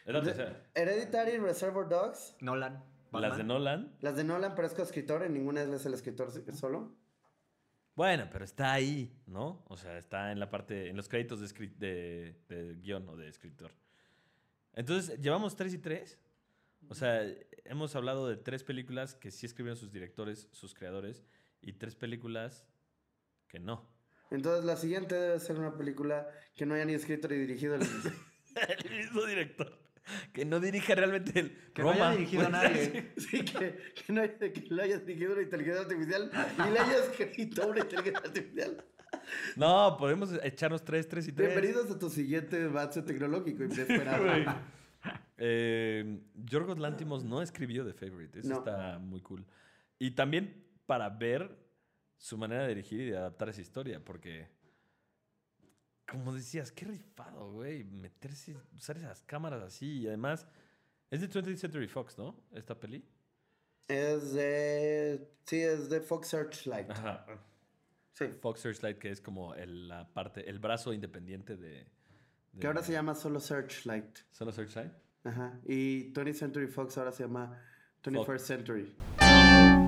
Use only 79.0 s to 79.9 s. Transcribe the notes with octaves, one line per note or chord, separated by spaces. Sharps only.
C2 F#3 C#4 D5 G5 A5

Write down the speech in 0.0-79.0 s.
Es la De- tercera. Hereditary, Reservoir Dogs, Nolan. Las de Nolan. las de Nolan, pero es coescritor, en ninguna es el escritor solo. Bueno, pero está ahí, ¿no? O sea, está en la parte, en los créditos de, escri- de, de guion o de escritor. Entonces, llevamos tres y tres. O sea, hemos hablado de tres películas que sí escribieron sus directores, sus creadores, y tres películas que no. Entonces la siguiente debe ser una película que no haya ni escrito ni dirigido el... el mismo director. Que no dirige realmente el Que no haya Roma. dirigido a nadie. Sí, que, que no haya, que le haya dirigido una inteligencia artificial y le haya escrito una inteligencia artificial. No, podemos echarnos tres, tres y tres. Bienvenidos a tu siguiente avance tecnológico inesperado. Eh, Yorgos Lántimos no escribió The Favorite. Eso No. está muy cool. Y también para ver su manera de dirigir y de adaptar esa historia, porque, como decías, qué rifado, güey, meterse, usar esas cámaras así. Y además, es de 20th Century Fox, ¿no? Esta peli. Es de... Sí, es de Fox Searchlight. Ajá. Sí. Fox Searchlight, que es como el, la parte, el brazo independiente de. de- Que ahora se llama solo Searchlight. ¿Solo Searchlight? Ajá. Y 20th Century Fox ahora se llama 21st Century.